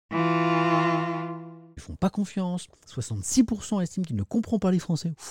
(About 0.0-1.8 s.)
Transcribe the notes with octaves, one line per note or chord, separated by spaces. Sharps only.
E3 F4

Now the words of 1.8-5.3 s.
font pas confiance, 66% estiment qu'il ne comprend pas les Français.